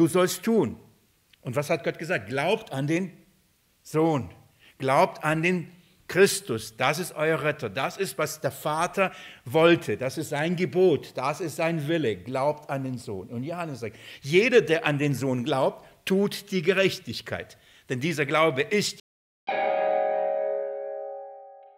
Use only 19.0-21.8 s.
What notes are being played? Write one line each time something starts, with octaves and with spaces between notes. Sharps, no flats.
G#4 C#5 D#5 F#5 G5